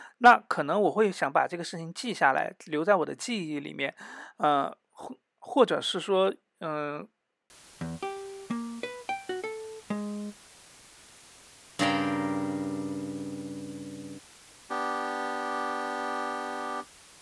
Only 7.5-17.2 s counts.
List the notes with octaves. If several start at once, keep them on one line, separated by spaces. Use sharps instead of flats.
E2
G4
A#3
B4
G5
F#4
A4
G#3
G2 C#3 G4 A#4 G5
B3 D4 G4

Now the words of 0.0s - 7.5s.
那可能我会想把这个事情记下来，留在我的记忆里面。呃，或或者是说，嗯，